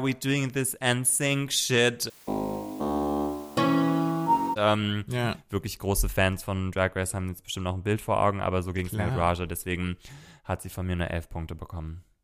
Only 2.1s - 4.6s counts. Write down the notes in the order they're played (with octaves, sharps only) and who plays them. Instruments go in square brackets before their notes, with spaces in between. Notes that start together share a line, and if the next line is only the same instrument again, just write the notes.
[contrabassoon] G#1
D2
[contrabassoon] E3 [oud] C#4
[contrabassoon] F#1 [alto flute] A#5